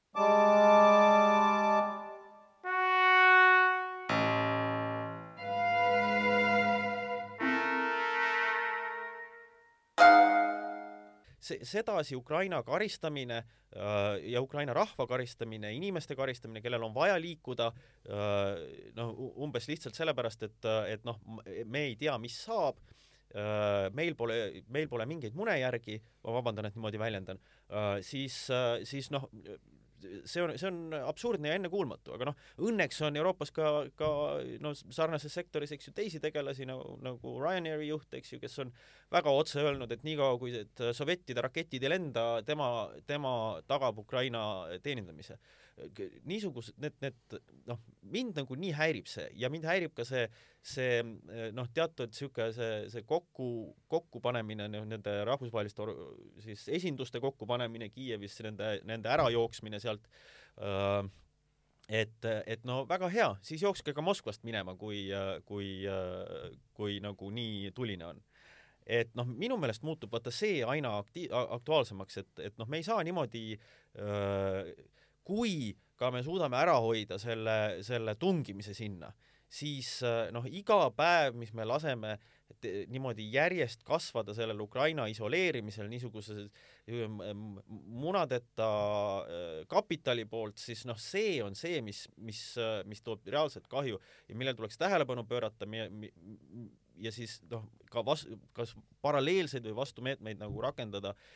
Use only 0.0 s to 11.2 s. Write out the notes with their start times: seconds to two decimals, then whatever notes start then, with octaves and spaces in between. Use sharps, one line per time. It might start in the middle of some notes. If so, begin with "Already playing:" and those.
0.16 G3 G#3 A5 D6
2.66 F#4
4.09 A1
5.38 G#2 B4 F5
7.41 A3 C4 E4 A#4
9.98 G#3 D#4 F5 F#5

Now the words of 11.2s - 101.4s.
see, sedasi Ukraina karistamine uh, ja Ukraina rahva karistamine, inimeste karistamine, kellel on vaja liikuda, uh, noh, umbes lihtsalt sellepärast, et, et noh, me ei tea, mis saab Äh, meil pole, meil pole mingeid munejärgi, ma vabandan, et niimoodi väljendan, äh, siis, äh, siis noh, see on, see on absurdne ja ennekuulmatu, aga noh, õnneks on Euroopas ka, ka no sarnases sektoris, eks ju, teisi tegelasi nagu, nagu Ryanairi juht, eks ju, kes on väga otse öelnud, et niikaua, kui et sovjettide raketid ei lenda, tema, tema tagab Ukraina teenindamise niisugused, need, need noh, mind nagu nii häirib see ja mind häirib ka see, see noh, teatud niisugune see, see kokku, kokkupanemine, nende rahvusvaheliste siis esinduste kokkupanemine Kiievis, nende, nende ärajooksmine sealt äh, et, et no väga hea, siis jookske ka Moskvast minema, kui, kui, kui nagu nii tuline on. Et noh, minu meelest muutub vaata see aina akti-, aktuaalsemaks, et, et noh, me ei saa niimoodi öö, kui ka me suudame ära hoida selle, selle tungimise sinna, siis äh, noh, iga päev, mis me laseme eh, niimoodi järjest kasvada sellel Ukraina isoleerimisel niisuguse munadeta äh, kapitali poolt, siis noh, see on see, mis, mis, mis toob reaalset kahju ja millele tuleks tähelepanu pöörata ja siis noh, ka vas-, kas paralleelseid või vastumeetmeid nagu rakendada,